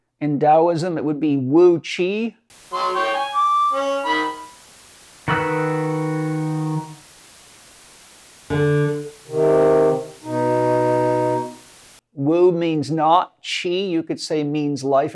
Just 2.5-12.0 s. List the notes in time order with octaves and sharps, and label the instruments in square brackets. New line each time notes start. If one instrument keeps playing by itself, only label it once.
[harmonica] F#3 C6
C#5 G5
G#5
D6
C#4
D#3 B5
[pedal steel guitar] D#3 F#4 B4 E6 F#6
[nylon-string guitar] D3
[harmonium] C3 D#3
B2 D#4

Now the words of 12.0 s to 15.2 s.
Wu means not, Qi, you could say, means life.